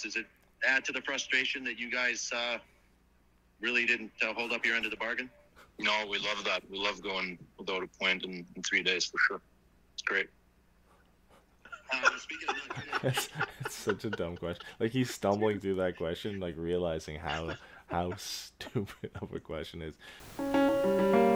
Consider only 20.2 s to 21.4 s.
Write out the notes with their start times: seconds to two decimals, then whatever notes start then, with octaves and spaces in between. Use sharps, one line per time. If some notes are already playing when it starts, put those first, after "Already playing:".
20.39 C#4
20.54 C#4
20.69 C#4
20.84 G3
20.99 G3
21.13 A#3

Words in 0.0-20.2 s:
Does it add to the frustration that you guys uh, really didn't uh, hold up your end of the bargain? No, we love that. We love going without a point in, in three days for sure. It's great. Uh, speaking of not good enough, It's, it's such a dumb question. Like he's stumbling through that question, like realizing how how stupid of a question is.